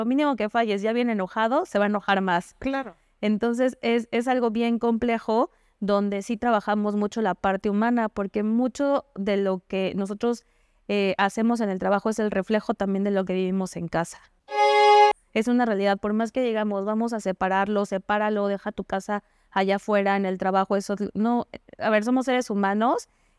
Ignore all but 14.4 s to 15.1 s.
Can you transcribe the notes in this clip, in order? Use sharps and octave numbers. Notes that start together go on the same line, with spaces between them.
G#4 C#5 G#5